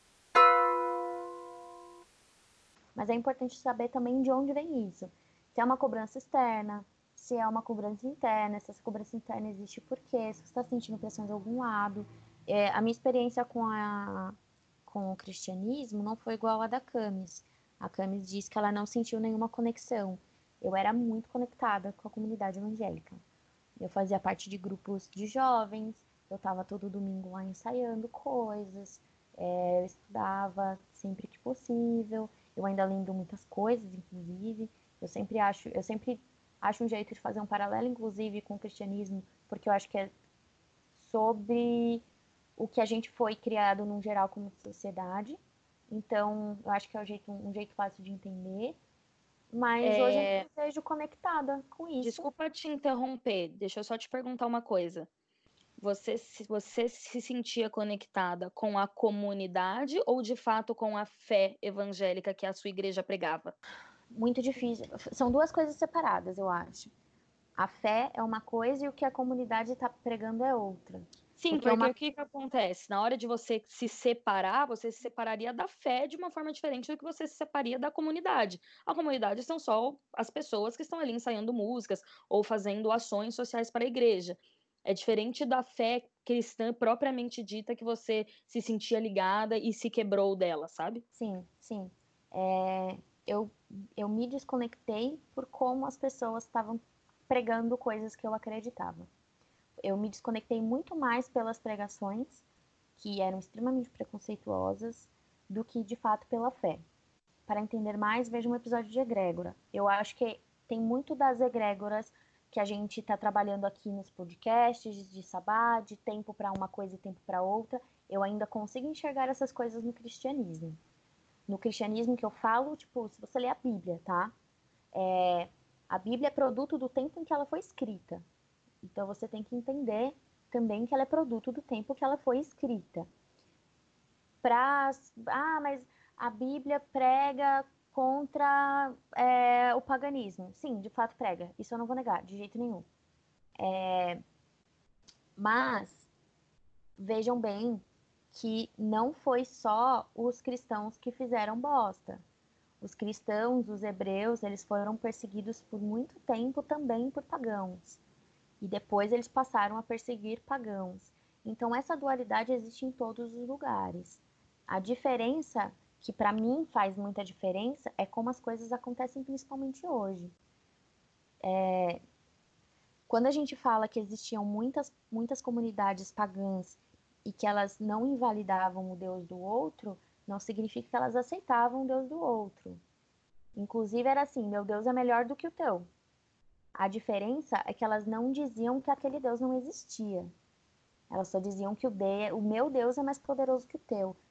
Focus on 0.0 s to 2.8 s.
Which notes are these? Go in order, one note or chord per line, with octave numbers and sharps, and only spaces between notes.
F4 B4 E6